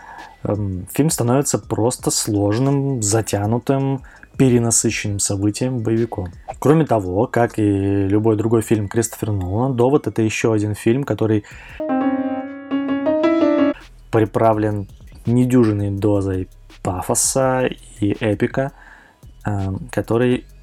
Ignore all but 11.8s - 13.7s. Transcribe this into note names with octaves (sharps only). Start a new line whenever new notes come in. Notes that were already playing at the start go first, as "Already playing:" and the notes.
Already playing: D#4
C4
C#4
C#4
C#4
D#4
E4
D4
C#4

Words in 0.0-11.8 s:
Эм, фильм становится просто сложным, затянутым, перенасыщенным событием боевиком. Кроме того, как и любой другой фильм Кристофера Нолана, «Довод»— это еще один фильм, который